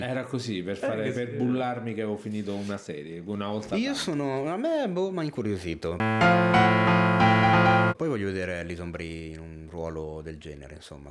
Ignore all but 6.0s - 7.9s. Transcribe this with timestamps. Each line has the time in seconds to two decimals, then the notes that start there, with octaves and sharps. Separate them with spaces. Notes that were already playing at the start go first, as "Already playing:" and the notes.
Already playing: A2
6.21 F3 F5
6.54 A2 F#5
6.87 F3
7.20 A2 G5
7.43 G5
7.53 F3
7.65 G5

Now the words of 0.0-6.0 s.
Era così, per, fare, per bullarmi che avevo finito una serie una volta. Io sono, a me boh, mi ha incuriosito.